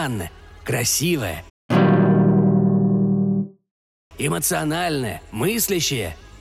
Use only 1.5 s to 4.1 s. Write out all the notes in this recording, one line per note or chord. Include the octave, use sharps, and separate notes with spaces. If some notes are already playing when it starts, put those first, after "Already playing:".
A#2 D#3 E3 F#3 G3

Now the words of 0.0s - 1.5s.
Анна. Красивая,